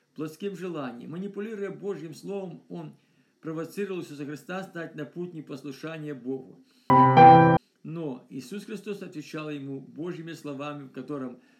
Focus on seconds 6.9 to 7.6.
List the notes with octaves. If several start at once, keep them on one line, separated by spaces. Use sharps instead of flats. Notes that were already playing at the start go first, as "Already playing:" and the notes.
Already playing: C3 B5
E3 G5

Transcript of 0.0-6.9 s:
плотским желанием. Манипулируя Божьим Словом, он провоцировал Иисуса Христа стать на путь непослушания Богу.